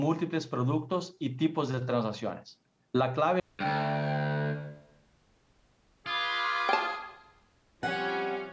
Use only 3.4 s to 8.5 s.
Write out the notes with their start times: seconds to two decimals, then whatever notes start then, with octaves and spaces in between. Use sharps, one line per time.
3.60 D2 G2 G5
6.06 F4 G#4 B4 B5 D6
6.69 G5 A5
7.83 C3 F3 G3 C#4 G4 F#5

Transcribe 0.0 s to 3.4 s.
múltiples productos y tipos de transacciones. La clave